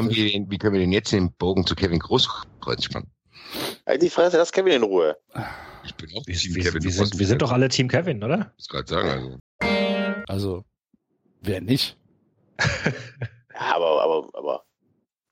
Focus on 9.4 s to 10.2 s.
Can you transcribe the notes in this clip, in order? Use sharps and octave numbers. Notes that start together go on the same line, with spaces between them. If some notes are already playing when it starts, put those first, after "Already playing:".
G3 G#3 A#3 A#4 D5 C7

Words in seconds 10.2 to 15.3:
Also, wer nicht? Ja, aber, aber, aber.